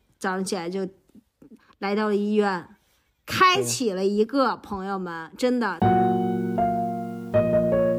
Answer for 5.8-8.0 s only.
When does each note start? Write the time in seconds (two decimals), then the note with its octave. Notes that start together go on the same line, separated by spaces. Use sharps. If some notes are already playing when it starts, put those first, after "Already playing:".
5.82 A#2 F#3 F#5
6.58 F5
7.34 A#2 F3 D#5
7.53 D#5
7.72 C#5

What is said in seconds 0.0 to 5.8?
早上起来就来到了医院，开启了一个朋友们真的。